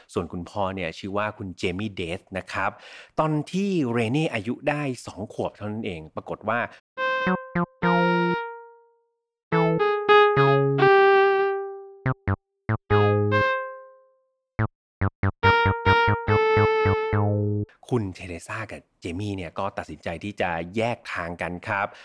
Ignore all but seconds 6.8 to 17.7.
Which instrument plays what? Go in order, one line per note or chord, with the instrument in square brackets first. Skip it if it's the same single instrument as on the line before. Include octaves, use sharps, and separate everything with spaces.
[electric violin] C5
[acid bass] F#3
F3
[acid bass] F3 [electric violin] A#4
[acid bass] E3 [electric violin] A4
[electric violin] G#4
G#4
[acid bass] C#3 [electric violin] G#4
[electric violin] G4
[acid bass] C3
G2
A2
[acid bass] G#2 [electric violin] G#4
[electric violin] C5
[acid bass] A2
G2
G2
[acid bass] G2 [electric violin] A#4
[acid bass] G2
[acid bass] G2 [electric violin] A#4
[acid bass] G#2
[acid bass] G#2 [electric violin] A4
[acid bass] G#2
G2
G#2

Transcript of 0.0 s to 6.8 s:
ส่วนคุณพ่อเนี่ยชื่อว่าคุณเจมี่เดสนะครับ ตอนที่เรเน่อายุได้ 2 ขวบเท่านั้นเอง ปรากฏว่า